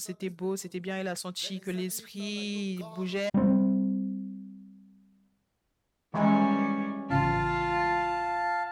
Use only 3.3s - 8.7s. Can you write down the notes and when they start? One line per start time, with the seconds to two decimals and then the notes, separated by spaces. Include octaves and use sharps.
3.34 G3 C4
6.14 D#3 E3 G3 G#3 C#4
7.10 A1 C#3 C#4 F4 F5 A5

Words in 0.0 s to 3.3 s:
c'était beau, c'était bien, il a senti que l'esprit bougeait.